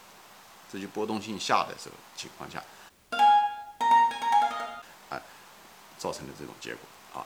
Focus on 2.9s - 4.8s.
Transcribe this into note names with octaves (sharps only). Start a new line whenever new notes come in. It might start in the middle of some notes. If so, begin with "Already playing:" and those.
F5
G#5
A#5
A#5
G#5
A#5
G#5
F5
D#5
F5